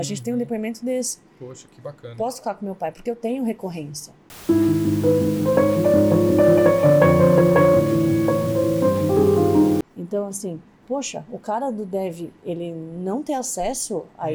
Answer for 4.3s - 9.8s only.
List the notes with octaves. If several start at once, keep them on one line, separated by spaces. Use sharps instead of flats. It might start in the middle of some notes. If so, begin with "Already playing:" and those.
G#2 E4
D#3
G#2
D#3 B4
G#2
D#3
C5
G#2 C#5
F3
D5
G#2
F3 C#5
G#2
D5
F3
D5
F3 C#5
D3 D5
F2 C#5
F2 C5
F3 C#5
D3 C#5
A2
E3
A2
E3 C#5
A2
C5
E3
G2 C5
D#3
G4
G2 G#4
G4
D#3 F4
G2 D#4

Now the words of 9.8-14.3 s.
Então, assim, poxa, o cara do dev, ele não ter acesso a Uhum.